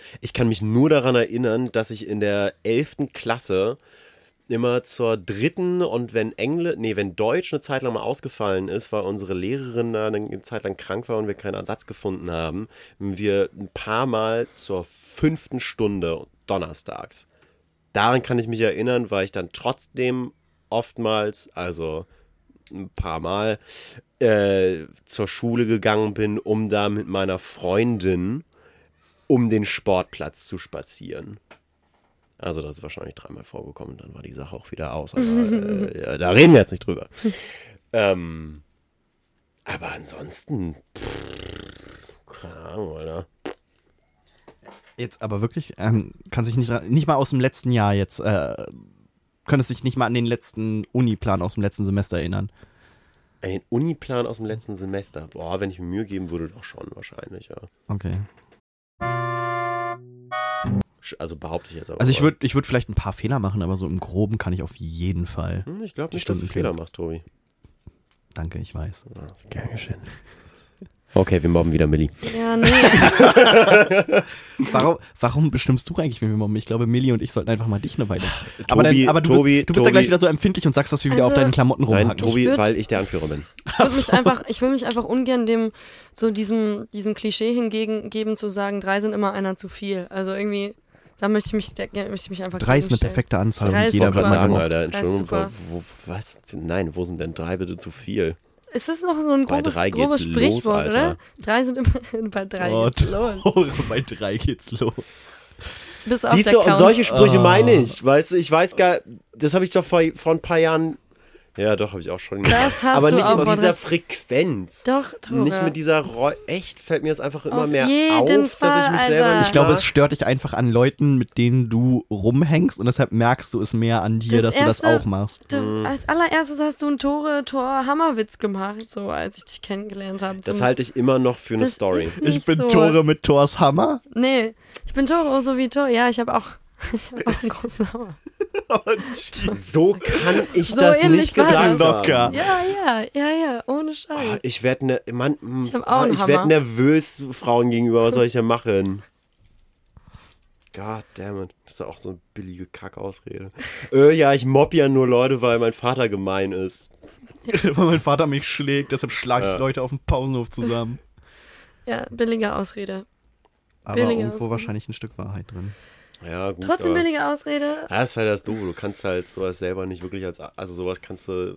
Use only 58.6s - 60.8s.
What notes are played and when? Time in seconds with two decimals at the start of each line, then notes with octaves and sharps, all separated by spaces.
59.01 B2 F4 D5 F5
60.32 D#5 F#5 C#6
60.64 G2 B2